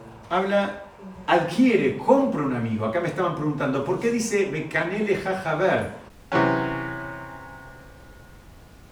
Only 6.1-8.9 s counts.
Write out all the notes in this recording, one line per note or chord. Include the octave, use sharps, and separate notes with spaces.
C3 E3 F#3 C#4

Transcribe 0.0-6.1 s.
habla, adquiere, compra un amigo. Acá me estaban preguntando, ¿por qué dice Becanele jajaber?